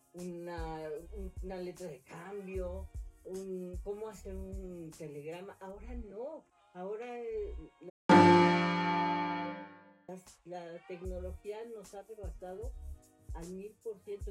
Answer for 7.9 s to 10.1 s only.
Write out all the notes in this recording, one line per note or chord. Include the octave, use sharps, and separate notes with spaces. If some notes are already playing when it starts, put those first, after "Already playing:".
G2 F3